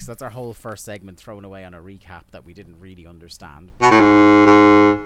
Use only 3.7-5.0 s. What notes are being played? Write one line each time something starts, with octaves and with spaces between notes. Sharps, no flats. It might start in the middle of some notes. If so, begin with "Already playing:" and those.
B2
A2
G#2
G#2